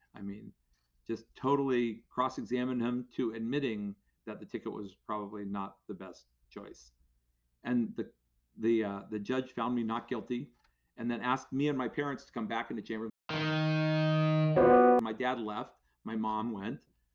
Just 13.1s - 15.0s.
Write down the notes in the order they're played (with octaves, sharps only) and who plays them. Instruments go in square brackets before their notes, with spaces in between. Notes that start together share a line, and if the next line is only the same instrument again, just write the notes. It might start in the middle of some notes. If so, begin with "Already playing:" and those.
[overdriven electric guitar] D#3
[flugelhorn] B3 [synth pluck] F4 C5 [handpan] F#4 D5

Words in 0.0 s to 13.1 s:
I mean, just totally cross examined him to admitting that the ticket was probably not the best choice. And the the uh, the judge found me not guilty, and then asked me and my parents to come back into chambers.